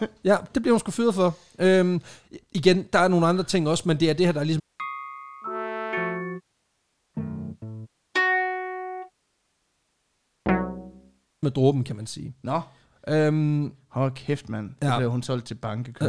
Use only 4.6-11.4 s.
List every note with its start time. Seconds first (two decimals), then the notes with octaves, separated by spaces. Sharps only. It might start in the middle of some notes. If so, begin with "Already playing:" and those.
4.80 C#6 D#6 C7
5.44 A3 F#4 A#5 E6
5.93 F3 F#4 C#6 A6 C#7
7.17 E1 F#2 D#3 A3
7.62 A2
8.16 F#4
10.46 C2 F#3